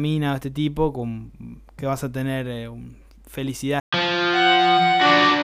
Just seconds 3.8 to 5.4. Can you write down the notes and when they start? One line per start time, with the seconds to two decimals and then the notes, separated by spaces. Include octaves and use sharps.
3.94 F3
4.33 F#5
5.01 D4 F#4 D5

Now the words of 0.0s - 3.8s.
mina o este tipo, con, que vas a tener eh, felicidad,